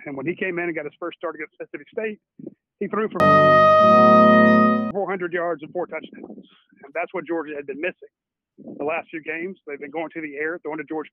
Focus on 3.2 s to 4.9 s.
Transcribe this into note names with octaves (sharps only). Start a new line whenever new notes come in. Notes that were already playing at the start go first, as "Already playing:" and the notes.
Already playing: G2 D3 F#3 B3 D#5
A2 F#3 B3